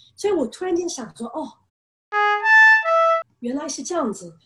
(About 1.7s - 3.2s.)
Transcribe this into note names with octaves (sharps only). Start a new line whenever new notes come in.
G#4
A5
E5